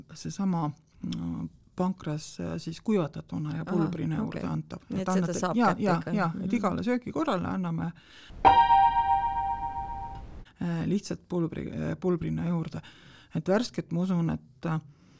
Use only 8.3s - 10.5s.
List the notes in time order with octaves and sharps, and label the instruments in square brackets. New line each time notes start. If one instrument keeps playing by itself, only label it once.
[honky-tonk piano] G5 A#5